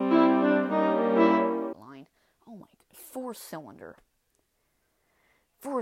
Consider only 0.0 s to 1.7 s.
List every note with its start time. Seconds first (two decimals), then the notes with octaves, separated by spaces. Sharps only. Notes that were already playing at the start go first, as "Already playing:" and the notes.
Already playing: G3 C4
0.11 E4
0.42 D4
0.71 G3 A#3 C#4 D#4
1.17 E4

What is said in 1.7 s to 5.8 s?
line, oh my four cylinder, four